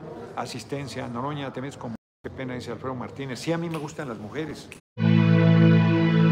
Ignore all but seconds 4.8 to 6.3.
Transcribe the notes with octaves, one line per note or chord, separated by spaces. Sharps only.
A2 E3 A3 B4